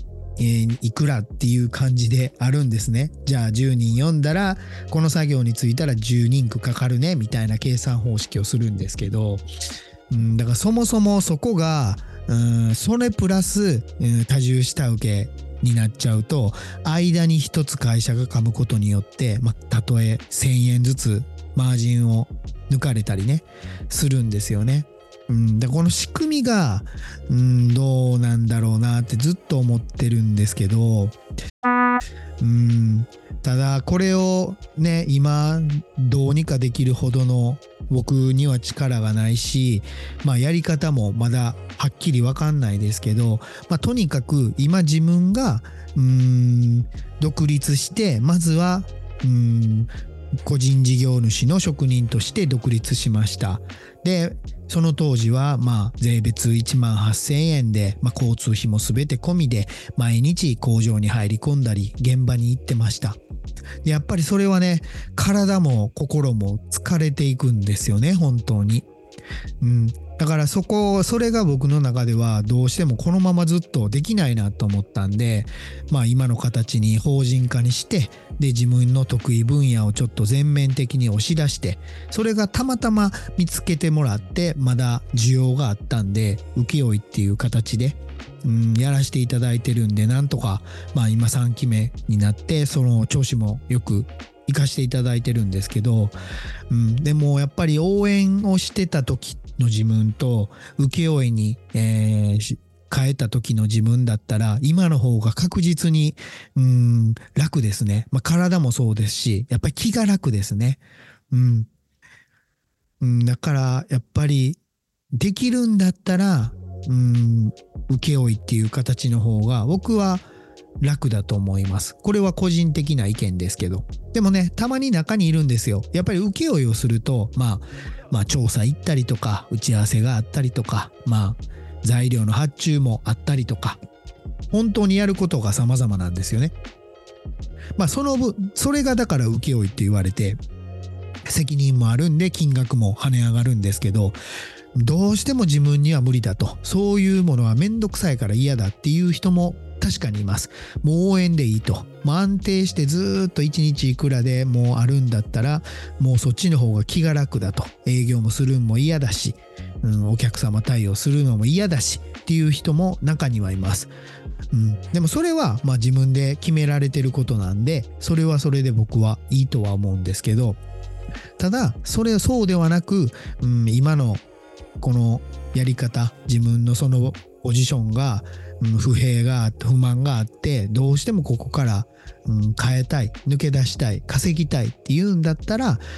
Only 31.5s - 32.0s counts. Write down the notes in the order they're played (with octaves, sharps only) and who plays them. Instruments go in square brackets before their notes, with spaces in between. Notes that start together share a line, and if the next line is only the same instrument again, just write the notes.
[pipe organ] B3